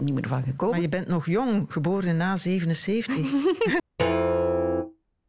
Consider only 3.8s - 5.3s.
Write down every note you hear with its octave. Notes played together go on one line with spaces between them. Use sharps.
F2 E3